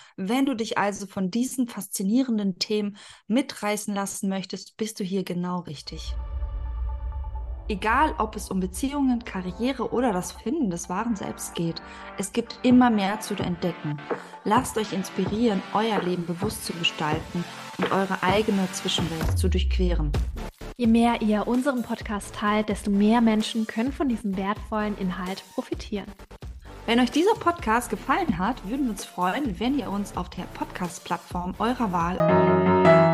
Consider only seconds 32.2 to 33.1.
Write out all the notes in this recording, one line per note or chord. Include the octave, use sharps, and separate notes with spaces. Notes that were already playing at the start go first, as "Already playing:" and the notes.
Already playing: E3 D#5
F#2
F#2
F#2
E3 E5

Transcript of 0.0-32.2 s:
Wenn du dich also von diesen faszinierenden Themen mitreißen lassen möchtest, bist du hier genau richtig. Egal, ob es um Beziehungen, Karriere oder das Finden des wahren Selbst geht, es gibt immer mehr zu entdecken. Lasst euch inspirieren, euer Leben bewusst zu gestalten und eure eigene Zwischenwelt zu durchqueren. Je mehr ihr unseren Podcast teilt, desto mehr Menschen können von diesem wertvollen Inhalt profitieren. Wenn euch dieser Podcast gefallen hat, würden wir uns freuen, wenn ihr uns auf der Podcast-Plattform eurer Wahl